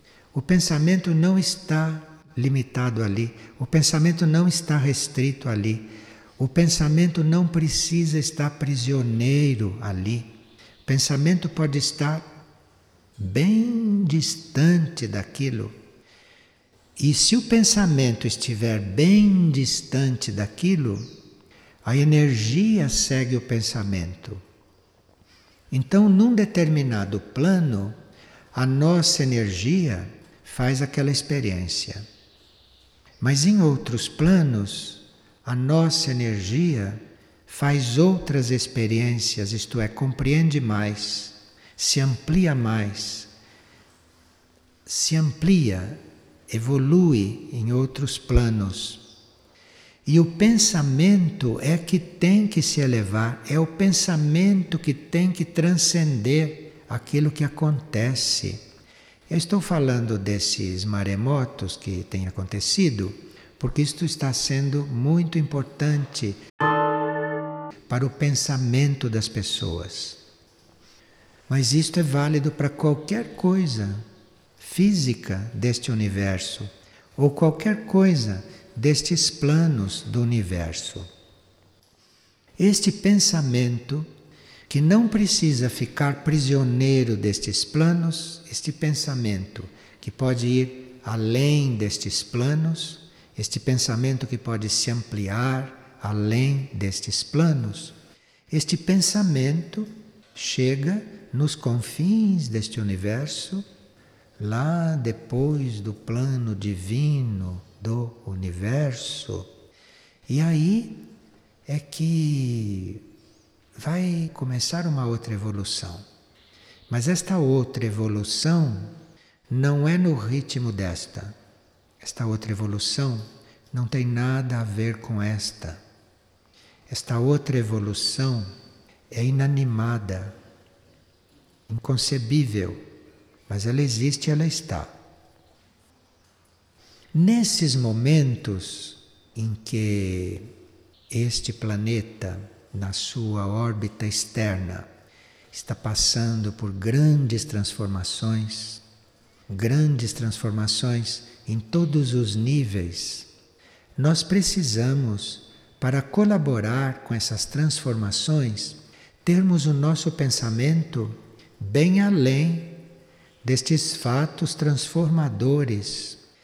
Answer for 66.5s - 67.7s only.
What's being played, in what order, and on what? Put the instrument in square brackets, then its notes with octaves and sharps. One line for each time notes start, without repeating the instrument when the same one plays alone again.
[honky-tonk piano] D#3 C6 D#6 [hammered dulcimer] D4 [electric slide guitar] A4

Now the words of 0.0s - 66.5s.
o pensamento não está limitado ali, o pensamento não está restrito ali, o pensamento não precisa estar prisioneiro ali. O pensamento pode estar bem distante daquilo. E se o pensamento estiver bem distante daquilo, a energia segue o pensamento. Então, num determinado plano, a nossa energia faz aquela experiência. Mas em outros planos, a nossa energia faz outras experiências, isto é, compreende mais, se amplia mais, se amplia, evolui em outros planos. E o pensamento é que tem que se elevar, é o pensamento que tem que transcender aquilo que acontece. Eu estou falando desses maremotos que têm acontecido, porque isto está sendo muito importante